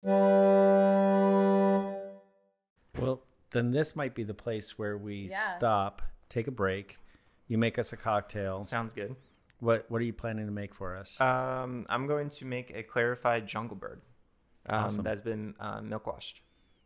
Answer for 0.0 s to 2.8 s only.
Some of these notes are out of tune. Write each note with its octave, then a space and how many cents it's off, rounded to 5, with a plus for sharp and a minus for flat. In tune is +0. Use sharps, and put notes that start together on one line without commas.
G3 +0 B4 +0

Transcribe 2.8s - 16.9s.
Well, then this might be the place where we Yeah. stop, take a break. You make us a cocktail. Sounds good. What What are you planning to make for us? Um, I'm going to make a clarified jungle bird. Um, Awesome. That's been uh, milk washed.